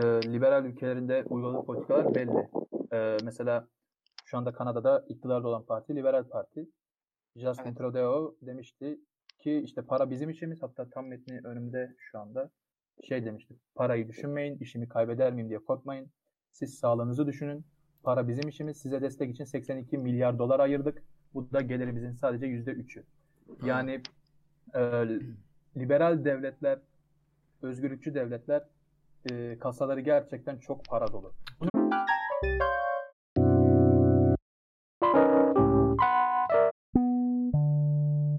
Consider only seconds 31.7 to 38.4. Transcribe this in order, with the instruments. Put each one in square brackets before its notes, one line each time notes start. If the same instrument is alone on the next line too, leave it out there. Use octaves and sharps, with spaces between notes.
[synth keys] A3 C4 C#4 D#4 F4 G4
G5 G#5 B5 D6 F6 F#6
G5 A5 A#5 G#6 A#6
C#5 D5 B5
C2 G4 A6 D#7
C#5 D5 F5 C6 C#6 G6
[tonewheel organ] F#2 B2 C4 D4 E4 F#4
[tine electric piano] F4 D5 B5 C6
C#4 D#4 A#4 B4 D#5
C#2 A2 C#4 G4
F#5 B5 C6
A#4 D5 E5
[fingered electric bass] B3
D3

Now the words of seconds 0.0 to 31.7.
liberal ülkelerinde uyguladığı politikalar belli. E, mesela şu anda Kanada'da iktidarda olan parti Liberal Parti. Justin evet. Trudeau demişti ki işte para bizim işimiz. Hatta tam metni önümde şu anda şey demişti. Parayı düşünmeyin, işimi kaybeder miyim diye korkmayın. Siz sağlığınızı düşünün. Para bizim işimiz. Size destek için 82 milyar dolar ayırdık. Bu da gelirimizin sadece %3'ü. Yani e, liberal devletler, özgürlükçü devletler e, kasaları gerçekten çok para dolu. Bunun